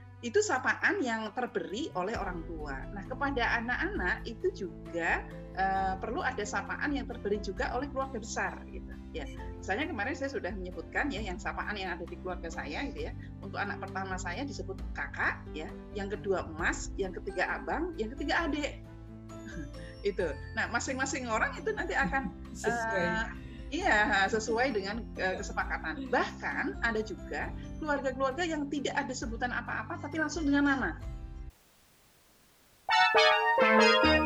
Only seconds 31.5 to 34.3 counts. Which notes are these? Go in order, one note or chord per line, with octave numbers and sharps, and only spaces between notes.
F#5 A5 A#5 E6
A4 D#5 F#5 G#5 D6
A#5
A3 A4 C5
A#4 C5 D#5 F6 G#6
D#2 D#4 A#5 D#7